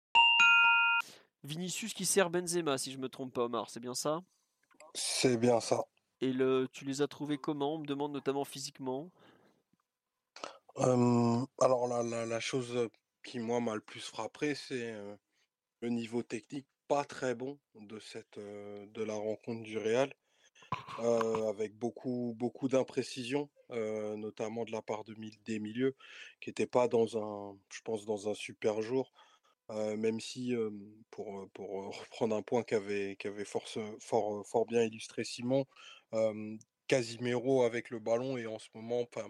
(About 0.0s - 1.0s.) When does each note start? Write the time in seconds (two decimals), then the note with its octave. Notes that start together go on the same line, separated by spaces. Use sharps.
0.15 A#5 F7
0.40 F6 D#7
0.64 A#5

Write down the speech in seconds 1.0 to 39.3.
Vinicius qui sert Benzema, si je me trompe pas, Omar. C'est bien ça? C'est bien ça. Et le, tu les as trouvés comment? On me demande notamment physiquement. alors la, la, la, chose qui moi m'a le plus frappé, c'est le niveau technique pas très bon de cette de la rencontre du Real, avec beaucoup beaucoup d'imprécisions, notamment de la part de des milieux qui n'étaient pas dans un, je pense dans un super jour. Même si, pour, pour reprendre un point qu'avait fort, fort, fort bien illustré Simon, Casimiro avec le ballon est en ce moment